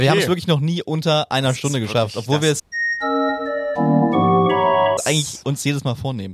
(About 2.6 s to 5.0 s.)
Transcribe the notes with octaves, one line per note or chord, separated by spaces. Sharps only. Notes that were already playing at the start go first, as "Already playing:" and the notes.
A#6
C#4 A#4 D#5 E6
D5
D#3 G3 A#3 B3 C#4 E4
G#2 F3 G4 F#5 C#6
C#5 E5 A#5 B5 C#6